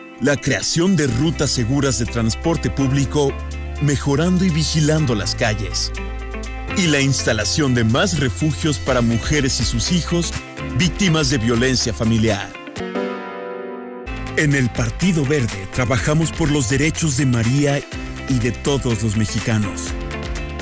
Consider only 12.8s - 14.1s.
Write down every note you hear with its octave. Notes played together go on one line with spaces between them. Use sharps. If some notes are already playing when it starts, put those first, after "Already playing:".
Already playing: F#3 A#3
G3 B3